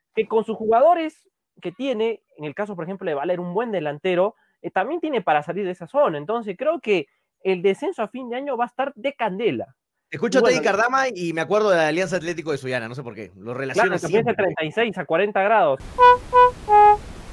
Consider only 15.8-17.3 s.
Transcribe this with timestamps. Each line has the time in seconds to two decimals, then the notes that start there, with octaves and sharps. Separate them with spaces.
16.00 B4
16.35 B4
16.70 G#4